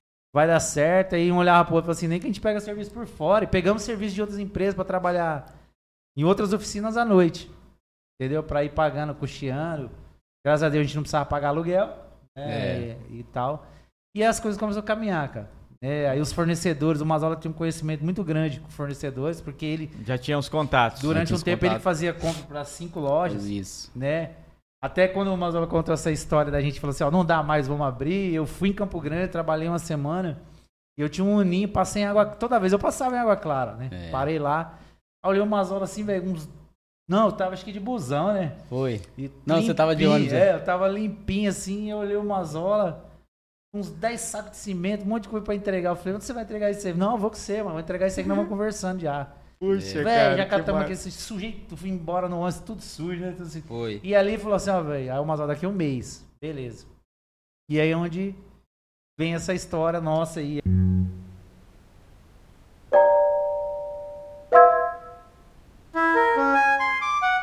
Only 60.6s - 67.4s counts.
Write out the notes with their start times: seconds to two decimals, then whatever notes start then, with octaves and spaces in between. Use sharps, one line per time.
60.66 F#2
62.92 C5 D5 G5 A#5
64.52 B4 E5 F5 C6 E6 G#6
65.95 E4
66.15 A#4
66.36 C#4
66.54 G#5
66.80 C6
67.01 D6
67.22 F#5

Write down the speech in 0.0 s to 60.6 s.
Vai dar certo, aí um olhava pro outro e falou assim, nem que a gente pega serviço por fora. E pegamos serviço de outras empresas para trabalhar em outras oficinas à noite. Entendeu? Para ir pagando, custeando. Graças a Deus a gente não precisava pagar aluguel né? é. e, e, tal. E as coisas começaram a caminhar, cara. É, aí os fornecedores, o Mazola tinha um conhecimento muito grande com fornecedores, porque ele. Já tinha os contatos. Durante um tempo contatos. ele fazia compra para cinco lojas. Isso. Né? Até quando o Mazola contou essa história da gente, falou assim: ó, não dá mais, vamos abrir. Eu fui em Campo Grande, trabalhei uma semana. E eu tinha um ninho, passei em água. Toda vez eu passava em água clara, né? É. Parei lá. Olhei umas horas assim, velho, uns. Não, eu tava acho que de busão, né? Foi. E não, limpinho, você tava de ônibus. É, eu tava limpinho assim, eu olhei umas horas, uns 10 sacos de cimento, um monte de coisa pra entregar. Eu falei, onde você vai entregar isso aí? Não, eu vou com você, mano. Vou entregar isso aí que nós vamos conversando já. Puxa, é. cara. já catamos aquele sujeito, fui embora no ônibus, tudo sujo, né? Tudo assim. Foi. E ali falou assim, ó, velho, aí umas horas daqui um mês. Beleza. E aí onde vem essa história nossa aí.